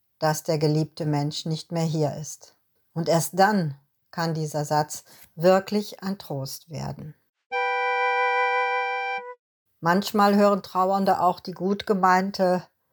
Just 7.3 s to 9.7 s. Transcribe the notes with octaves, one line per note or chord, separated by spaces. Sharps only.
B4 G5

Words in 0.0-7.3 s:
dass der geliebte Mensch nicht mehr hier ist. Und erst dann kann dieser Satz wirklich ein Trost werden.